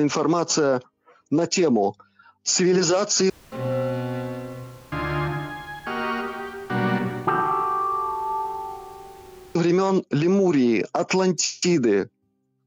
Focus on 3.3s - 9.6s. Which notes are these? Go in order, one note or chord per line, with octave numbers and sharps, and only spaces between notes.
B2 C4
D2 D3 D#4 F4 G#5 C6
G#5
A#3 F#4 G4 D#5 C#6 F6
G4
B2 F#3 G3 A#3 D4 F#4
F#4 G4 A4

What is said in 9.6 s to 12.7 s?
времен Лемурии, Атлантиды,